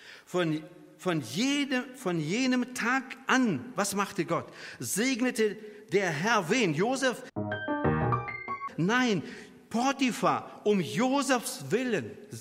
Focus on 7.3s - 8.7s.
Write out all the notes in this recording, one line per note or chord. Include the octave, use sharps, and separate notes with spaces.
G#2
G6
D4
D#2
B1
D6
C7
C#6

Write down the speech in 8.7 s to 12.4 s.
Nein, Potiphar, um Josefs Willen.